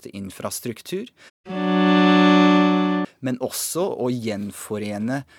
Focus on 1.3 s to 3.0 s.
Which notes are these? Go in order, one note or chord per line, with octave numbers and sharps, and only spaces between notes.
F#3 D4